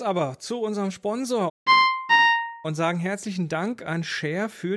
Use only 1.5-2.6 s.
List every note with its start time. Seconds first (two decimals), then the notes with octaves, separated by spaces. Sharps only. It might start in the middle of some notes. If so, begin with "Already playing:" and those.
1.67 C6
2.10 A#5